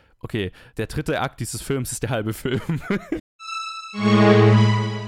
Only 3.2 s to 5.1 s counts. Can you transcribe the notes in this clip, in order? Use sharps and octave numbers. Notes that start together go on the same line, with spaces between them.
E6
A2 G#3 C#6
B5